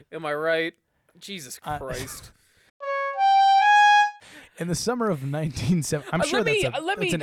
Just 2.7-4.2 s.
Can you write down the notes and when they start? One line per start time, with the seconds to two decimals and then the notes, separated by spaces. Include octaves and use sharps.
2.82 C#5
3.16 G5
3.61 G#5